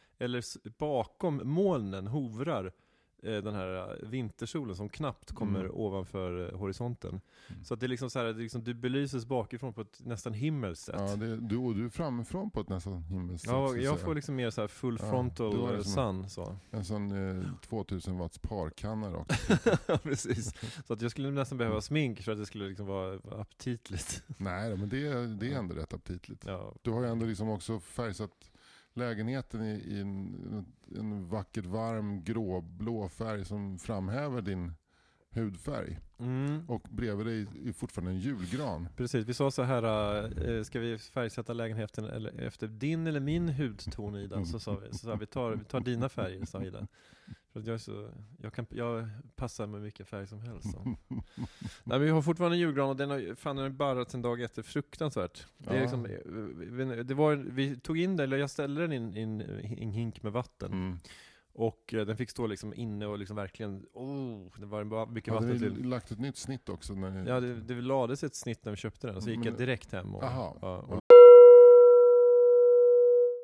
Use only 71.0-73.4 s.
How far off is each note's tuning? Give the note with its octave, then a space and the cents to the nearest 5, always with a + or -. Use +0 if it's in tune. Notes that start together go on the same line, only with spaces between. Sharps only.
B4 -25